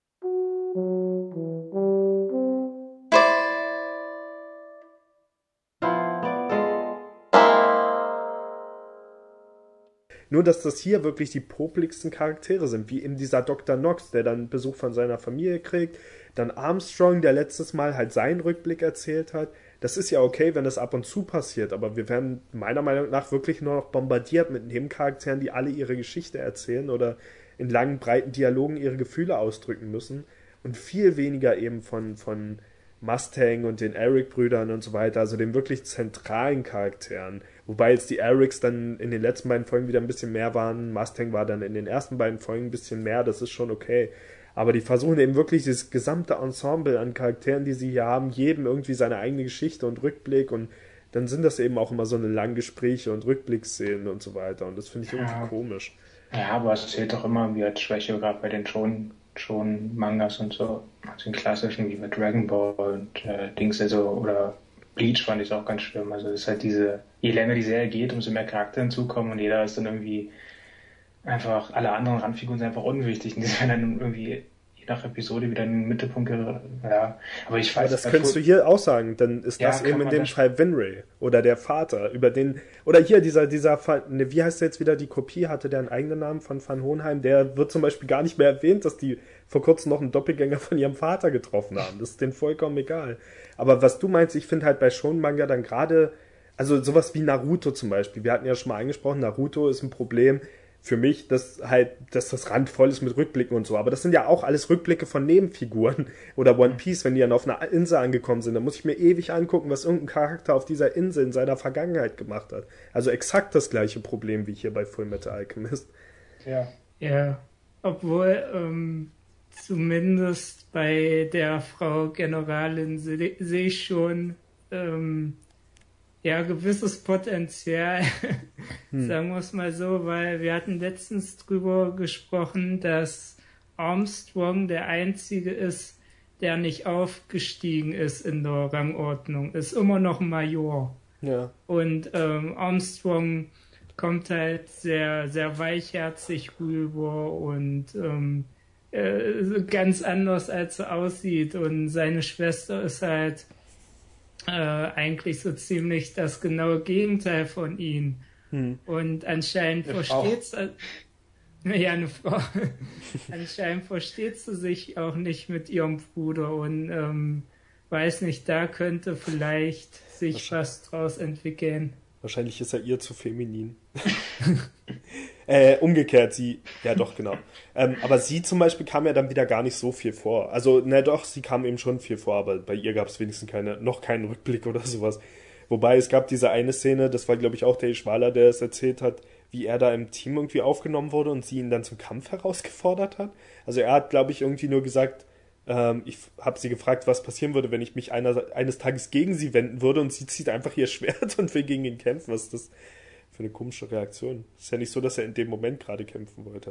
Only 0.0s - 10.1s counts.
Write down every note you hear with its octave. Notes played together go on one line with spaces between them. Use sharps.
F#4
F#3
E3
G3
C4
E4 C5 D5
F3 B3 E4 F4
B3 D5
G#3 F4 A4
G#3 A#3 C4 E4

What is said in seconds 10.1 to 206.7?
Nur, dass das hier wirklich die popligsten Charaktere sind, wie in dieser Dr. Knox, der dann Besuch von seiner Familie kriegt, dann Armstrong, der letztes Mal halt seinen Rückblick erzählt hat. Das ist ja okay, wenn das ab und zu passiert, aber wir werden meiner Meinung nach wirklich nur noch bombardiert mit Nebencharakteren, die alle ihre Geschichte erzählen oder in langen, breiten Dialogen ihre Gefühle ausdrücken müssen und viel weniger eben von, von Mustang und den Eric-Brüdern und so weiter, also den wirklich zentralen Charakteren. Wobei jetzt die Erics dann in den letzten beiden Folgen wieder ein bisschen mehr waren. Mustang war dann in den ersten beiden Folgen ein bisschen mehr, das ist schon okay. Aber die versuchen eben wirklich dieses gesamte Ensemble an Charakteren, die sie hier haben, jedem irgendwie seine eigene Geschichte und Rückblick und dann sind das eben auch immer so eine langen Gespräche und Rückblickszenen und so weiter. Und das finde ich irgendwie Ja. komisch. Ja, aber es zählt doch immer wie als Schwäche, gerade bei den schon, schon Mangas und so, also den klassischen wie bei Dragon Ball und äh, Dings, also, oder Bleach fand ich auch ganz schlimm. Also es ist halt diese, je länger die Serie geht, umso mehr Charakter hinzukommen und jeder ist dann irgendwie einfach, alle anderen Randfiguren sind einfach unwichtig und die werden dann irgendwie, nach Episode wieder in den Mittelpunkt ja, aber ich Aber weiß das bei könntest du hier auch sagen, dann ist Ja, das eben in dem das- Fall Winray oder der Vater, über den, oder hier dieser, dieser, ne, wie heißt der jetzt wieder, die Kopie hatte der einen eigenen Namen von Van Hohenheim, der wird zum Beispiel gar nicht mehr erwähnt, dass die vor kurzem noch einen Doppelgänger von ihrem Vater getroffen haben. Das ist denen vollkommen egal. Aber was du meinst, ich finde halt bei Shonen Manga dann gerade, also sowas wie Naruto zum Beispiel, wir hatten ja schon mal angesprochen, Naruto ist ein Problem, für mich, dass halt, dass das randvoll ist mit Rückblicken und so. Aber das sind ja auch alles Rückblicke von Nebenfiguren. Oder One Piece, wenn die dann auf einer Insel angekommen sind, dann muss ich mir ewig angucken, was irgendein Charakter auf dieser Insel in seiner Vergangenheit gemacht hat. Also exakt das gleiche Problem wie hier bei Full Metal Alchemist. ja, Ja, obwohl ähm, zumindest bei der Frau Generalin se- sehe ich schon ähm, ja gewisses Potenzial, sagen wir es mal so, weil wir hatten letztens drüber gesprochen, dass Armstrong der einzige ist, der nicht aufgestiegen ist in der Rangordnung, ist immer noch ein Major. Ja. Und ähm, Armstrong kommt halt sehr, sehr weichherzig rüber und ähm, äh, ganz anders als er aussieht. Und seine Schwester ist halt äh, eigentlich so ziemlich das genaue Gegenteil von ihm. Hm. Und anscheinend Eine versteht's äh, ja eine Frau. anscheinend versteht sie sich auch nicht mit ihrem Bruder und ähm, weiß nicht, da könnte vielleicht sich was draus entwickeln. Wahrscheinlich ist er ihr zu feminin. äh, umgekehrt, sie, ja doch, genau. Ähm, aber sie zum Beispiel kam ja dann wieder gar nicht so viel vor. Also, na doch, sie kam eben schon viel vor, aber bei ihr gab es wenigstens keine, noch keinen Rückblick oder sowas. Wobei es gab diese eine Szene, das war glaube ich auch der Ischwaler, der es erzählt hat, wie er da im Team irgendwie aufgenommen wurde und sie ihn dann zum Kampf herausgefordert hat. Also er hat glaube ich irgendwie nur gesagt, ähm, ich habe sie gefragt, was passieren würde, wenn ich mich einer, eines Tages gegen sie wenden würde und sie zieht einfach ihr Schwert und will gegen ihn kämpfen. Was ist das für eine komische Reaktion? Ist ja nicht so, dass er in dem Moment gerade kämpfen wollte.